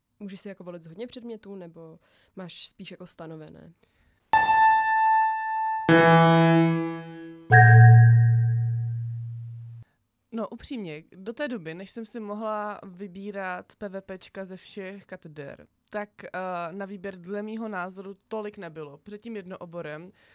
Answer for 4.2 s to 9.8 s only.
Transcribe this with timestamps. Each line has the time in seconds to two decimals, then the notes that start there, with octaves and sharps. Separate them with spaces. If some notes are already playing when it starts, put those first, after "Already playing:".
4.33 A5
5.89 E3
7.50 A#2 A4 F#5 G6 G#6 A#6